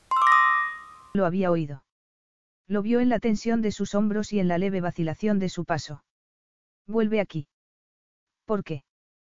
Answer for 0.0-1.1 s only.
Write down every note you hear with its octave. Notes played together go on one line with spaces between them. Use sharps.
C6
E6
D6
A#6
D#6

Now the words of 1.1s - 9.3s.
lo había oído. Lo vio en la tensión de sus hombros y en la leve vacilación de su paso. Vuelve aquí. ¿Por qué?